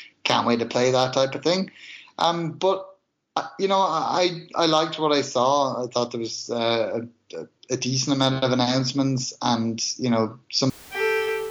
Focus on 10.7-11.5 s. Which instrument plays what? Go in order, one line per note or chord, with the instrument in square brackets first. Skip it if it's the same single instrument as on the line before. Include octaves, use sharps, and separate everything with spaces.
[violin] G4 A4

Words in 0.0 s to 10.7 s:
can't wait to play that type of thing. Um, but uh, you know, I I liked what I saw. I thought there was uh, a, a, decent amount of announcements, and you know, some